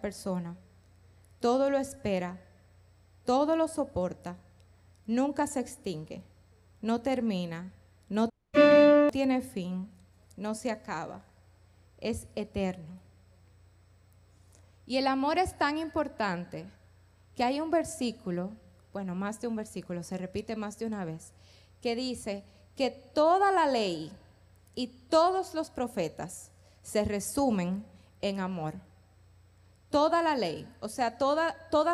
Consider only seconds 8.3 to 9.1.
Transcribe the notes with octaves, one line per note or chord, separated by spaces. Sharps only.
D4